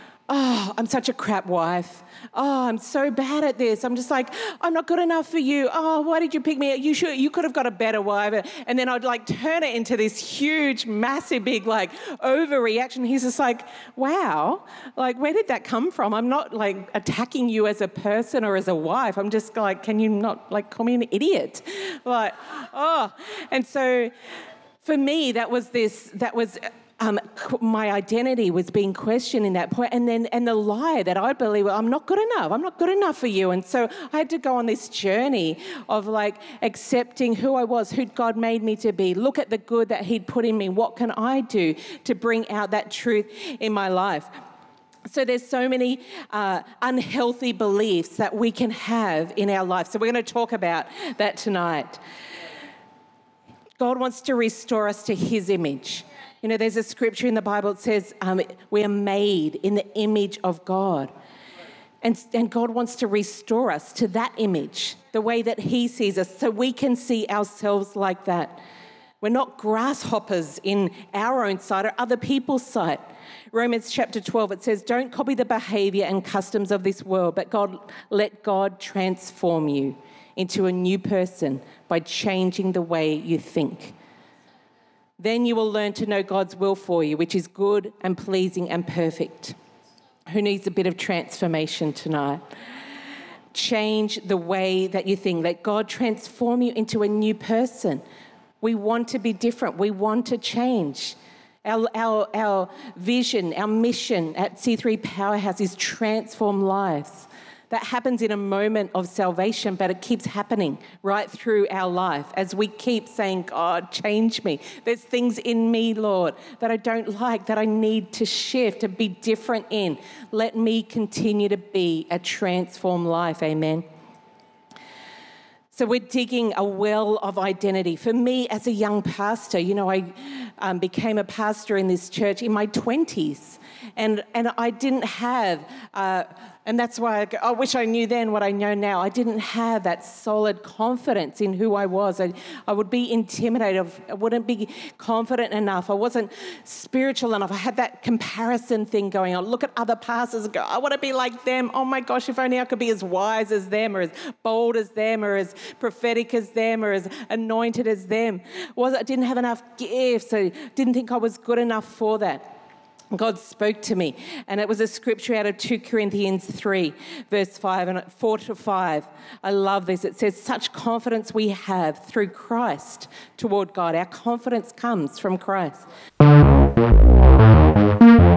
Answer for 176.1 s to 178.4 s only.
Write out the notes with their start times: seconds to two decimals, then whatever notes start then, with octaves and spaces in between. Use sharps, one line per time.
176.20 D3
176.43 C#2
176.77 A#2
176.92 G#1
177.04 B1
177.22 C2
177.39 A2
177.54 D#2
177.76 G#2
178.01 A#3
178.18 F2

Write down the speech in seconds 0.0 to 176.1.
oh, I'm such a crap wife oh, I'm so bad at this. I'm just like, I'm not good enough for you. Oh, why did you pick me? You should, you could have got a better wife. And then I'd like turn it into this huge, massive, big like overreaction. He's just like, wow, like where did that come from? I'm not like attacking you as a person or as a wife. I'm just like, can you not like call me an idiot? Like, oh, and so for me, that was this, that was um, my identity was being questioned in that point, and then and the lie that I believe I'm not good enough. I'm not good enough for you, and so I had to go on this journey of like accepting who I was, who God made me to be. Look at the good that He'd put in me. What can I do to bring out that truth in my life? So there's so many uh, unhealthy beliefs that we can have in our life. So we're going to talk about that tonight. God wants to restore us to His image. You know, there's a scripture in the Bible that says um, we are made in the image of God. And, and God wants to restore us to that image, the way that He sees us, so we can see ourselves like that. We're not grasshoppers in our own sight or other people's sight. Romans chapter 12, it says, Don't copy the behavior and customs of this world, but God, let God transform you into a new person by changing the way you think. Then you will learn to know God's will for you, which is good and pleasing and perfect. Who needs a bit of transformation tonight? Change the way that you think. Let God transform you into a new person. We want to be different, we want to change. Our, our, our vision, our mission at C3 Powerhouse is transform lives that happens in a moment of salvation, but it keeps happening right through our life as we keep saying, God, change me. There's things in me, Lord, that I don't like, that I need to shift, to be different in. Let me continue to be a transformed life. Amen. So we're digging a well of identity. For me, as a young pastor, you know, I um, became a pastor in this church in my 20s, and, and I didn't have. Uh, and that's why I, go, I, wish I knew then what I know now. I didn't have that solid confidence in who I was. I, I would be intimidated. I wouldn't be confident enough. I wasn't spiritual enough. I had that comparison thing going on. Look at other pastors and go, I want to be like them. Oh my gosh, if only I could be as wise as them or as bold as them or as prophetic as them or as anointed as them. Was I didn't have enough gifts. I didn't think I was good enough for that. God spoke to me, and it was a scripture out of 2 Corinthians 3, verse 5 and 4 to 5. I love this. It says, Such confidence we have through Christ toward God. Our confidence comes from Christ.